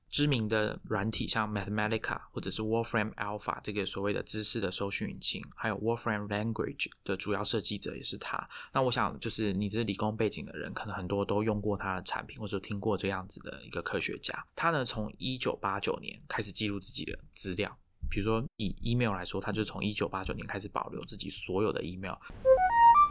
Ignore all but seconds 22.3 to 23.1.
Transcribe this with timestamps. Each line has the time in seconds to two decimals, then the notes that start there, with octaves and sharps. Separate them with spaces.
22.45 C5
22.57 F#5
22.70 A#5
22.95 D6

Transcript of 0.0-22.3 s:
知名的软体像 Mathematica 或者是 Wolfram Alpha 这个所谓的知识的搜寻引擎，还有 Wolfram Language 的主要设计者也是他。那我想，就是你是理工背景的人，可能很多都用过他的产品，或者听过这样子的一个科学家。他呢，从一九八九年开始记录自己的资料，比如说以 email 来说，他就从一九八九年开始保留自己所有的 email